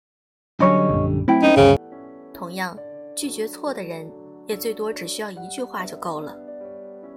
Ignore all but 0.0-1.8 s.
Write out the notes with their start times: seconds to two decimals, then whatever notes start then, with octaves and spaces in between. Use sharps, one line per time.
0.60 D3 F#3 G3 C#4 D4 C#5 D#5 B5
0.89 A#1 F#2
1.28 F#3 A3 C4 E4 G5
1.43 C#4 D#4 A#4 C5
1.56 G1 D2 G2 C#3